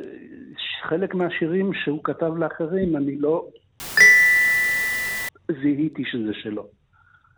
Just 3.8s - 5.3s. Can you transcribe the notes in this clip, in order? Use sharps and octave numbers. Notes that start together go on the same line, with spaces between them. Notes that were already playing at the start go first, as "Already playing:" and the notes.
A6 B6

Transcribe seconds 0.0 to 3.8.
שחלק מהשירים שהוא כתב לאחרים, אני לא